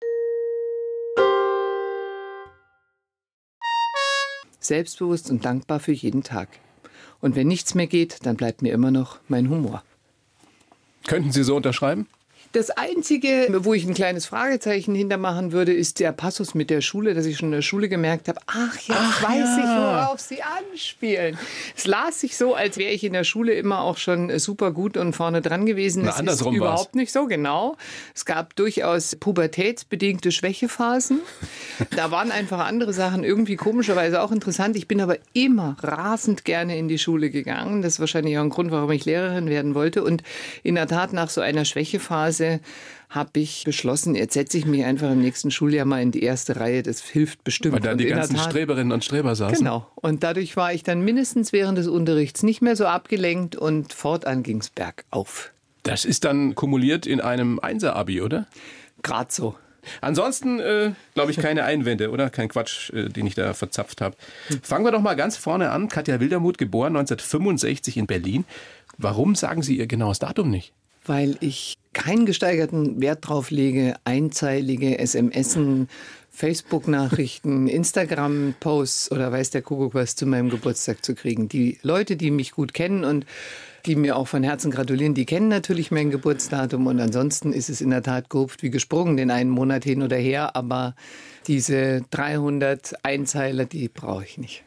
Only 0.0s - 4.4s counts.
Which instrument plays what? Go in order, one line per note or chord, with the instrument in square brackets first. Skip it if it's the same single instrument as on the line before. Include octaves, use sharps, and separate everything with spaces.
[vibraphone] A#4
[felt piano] G4 C5 F6
[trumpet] A#5
C#5